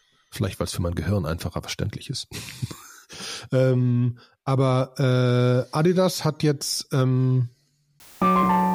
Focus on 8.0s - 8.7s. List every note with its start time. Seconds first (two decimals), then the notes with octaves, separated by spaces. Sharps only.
8.21 F#3 D6
8.36 C6
8.43 F#3
8.49 A5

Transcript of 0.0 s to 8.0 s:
Vielleicht, weil es für mein Gehirn einfacher verständlich ist. Ähm, aber äh, Adidas hat jetzt ähm,